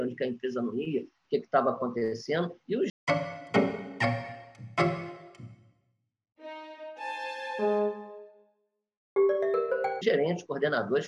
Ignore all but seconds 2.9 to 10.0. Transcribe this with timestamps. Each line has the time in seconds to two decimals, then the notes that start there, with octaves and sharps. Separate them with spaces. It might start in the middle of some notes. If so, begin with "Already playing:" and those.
3.08 D4 C#5 F5 B5
3.54 C#3 G3 A3 F#4 A#4
4.01 C#5 F5 G5 A5 A#5
4.78 E4 F4 G4 C#5 E5 F5
6.41 D#4
6.99 C5 G#5 A5
7.59 G#3
9.16 G4
9.29 D5
9.42 E5
9.54 A#4
9.71 C5
9.84 G5